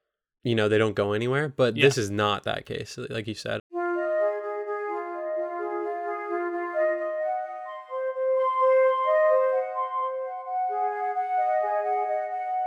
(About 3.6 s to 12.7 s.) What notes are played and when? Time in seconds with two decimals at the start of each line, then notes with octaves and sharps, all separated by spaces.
3.72 F4
3.95 D#5
4.18 G#4
4.42 G#4
4.65 G#4
4.88 F4
5.12 D#5
5.34 F4
5.57 G#4
5.81 F4
6.04 G#4
6.28 F4
6.51 F4
6.74 D#5
6.97 D#5
7.20 F#5
7.44 D#5
7.66 C6
7.89 C5
8.13 C5
8.36 C6
8.60 C5
8.83 C6
9.06 D#5
9.29 C5
9.52 F#5
9.75 C6
9.99 C5
10.22 F#5
10.45 F#5
10.68 G#4
10.92 F#5
11.14 F#5
11.37 D#5
11.61 G#4
11.84 F#5
12.07 D#5
12.31 F#5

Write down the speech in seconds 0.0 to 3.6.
you know they don't go anywhere but this is not that case like you said